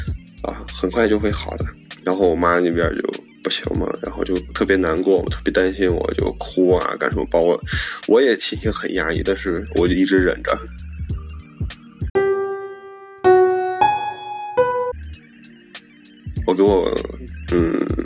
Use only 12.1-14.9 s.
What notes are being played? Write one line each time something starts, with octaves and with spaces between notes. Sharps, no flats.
G4
F#4
G#5
B4